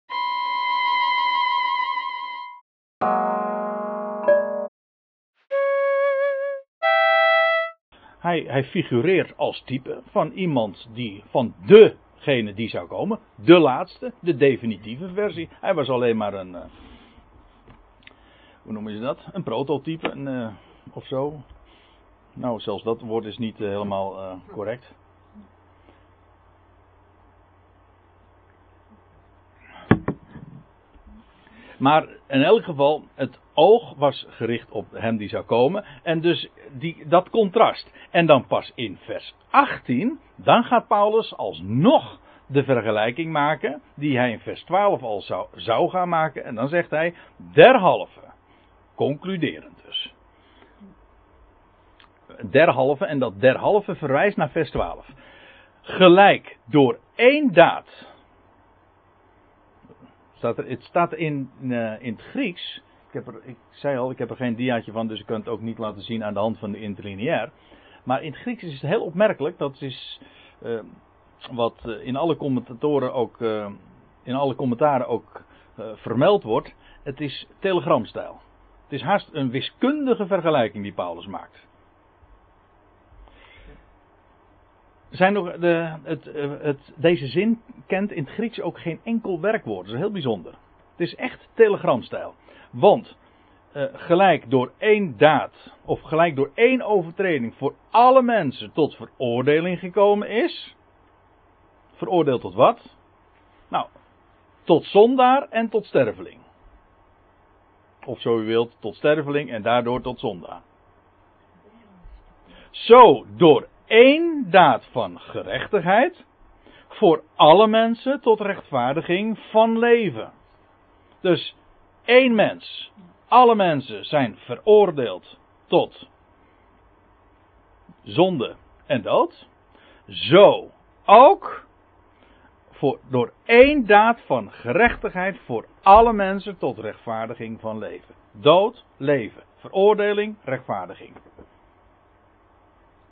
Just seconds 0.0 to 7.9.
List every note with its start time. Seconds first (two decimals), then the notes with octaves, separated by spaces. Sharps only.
0.11 B5 C6
3.01 F#3 G#3 A#3
4.23 D5 B5
5.51 C#5
6.83 E5 G5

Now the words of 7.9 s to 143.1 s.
hij, hij figureert als type van iemand die, van de degene die zou komen. De laatste, de definitieve versie. Hij was alleen maar een. Uh, hoe noemen ze dat? Een prototype uh, of zo. Nou, zelfs dat woord is niet uh, helemaal correct. Maar in elk geval, het oog was gericht op hem die zou komen. En dus die, dat contrast. En dan pas in vers 18, dan gaat Paulus alsnog de vergelijking maken, die hij in vers 12 al zou, zou gaan maken. En dan zegt hij, derhalve, concluderend dus. Derhalve, en dat derhalve verwijst naar vers 12. Gelijk door één daad Staat het staat in, uh, in het Grieks. Ik, heb ik zei al, ik heb er geen diaatje van, dus ik kan het ook niet laten zien aan de hand van de interlineair. Maar in het Grieks is het heel opmerkelijk. Dat is uh, wat uh, in alle commentatoren ook, in alle commentaren ook vermeld wordt. Het is telegramstijl. Het is haast een wiskundige vergelijking die Paulus maakt. Zijn nog de, het, eh, het, deze zin kent in het Grieks ook geen enkel werkwoord. Dat is heel bijzonder. Het is echt telegramstijl. Want uh, gelijk door één daad, of gelijk door één overtreding voor alle mensen tot veroordeling gekomen is. Veroordeeld tot wat? Nou, tot zondaar en tot sterveling. Of zo u wilt, tot sterveling en daardoor tot zondaar. Zo, door één daad van gerechtigheid voor alle mensen tot rechtvaardiging van leven. Dus één mens, alle mensen zijn veroordeeld tot zonde en dood. Zo ook voor, door één daad van gerechtigheid voor alle mensen tot rechtvaardiging van leven. Dood, leven. Veroordeling, rechtvaardiging.